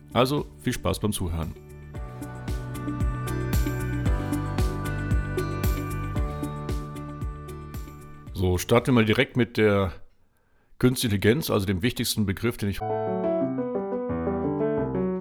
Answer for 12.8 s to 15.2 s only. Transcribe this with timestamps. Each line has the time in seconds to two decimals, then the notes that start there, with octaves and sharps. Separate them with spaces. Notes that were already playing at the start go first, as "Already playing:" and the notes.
Already playing: A2 F#5
12.90 A3
13.07 F#3
13.24 E4
13.41 C3
13.58 B3
13.75 G3
13.92 B3
14.09 E2
14.27 G3
14.44 D3
14.60 A3
14.77 C2
14.95 F#3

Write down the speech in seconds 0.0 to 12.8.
Also viel Spaß beim Zuhören. So, starten wir mal direkt mit der Künstliche Intelligenz, also dem wichtigsten Begriff, den ich